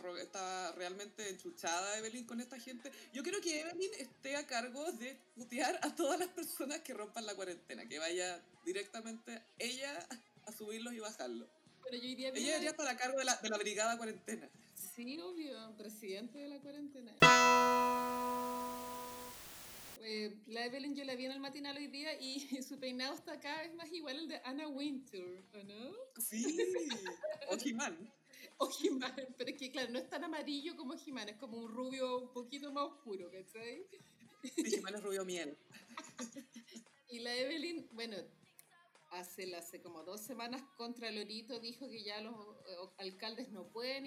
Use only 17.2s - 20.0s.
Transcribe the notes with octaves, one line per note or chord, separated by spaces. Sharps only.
B3 E5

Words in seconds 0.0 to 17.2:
está realmente enchuchada Evelyn con esta gente. Yo quiero que Evelyn esté a cargo de putear a todas las personas que rompan la cuarentena, que vaya directamente ella a subirlos y bajarlos. Pero yo iría Ella debería estar a cargo de la, de la brigada cuarentena. Sí, obvio, presidente de la cuarentena.